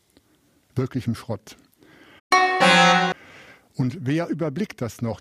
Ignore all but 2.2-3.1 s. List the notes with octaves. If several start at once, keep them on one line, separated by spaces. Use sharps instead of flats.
F#4
F3 F#3 C4